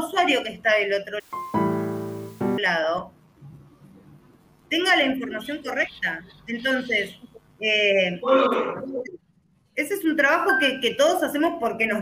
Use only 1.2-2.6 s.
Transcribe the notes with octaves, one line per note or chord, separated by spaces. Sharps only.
C6
A2 E3 G3 B5
B2 G3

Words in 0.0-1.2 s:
usuario que está del otro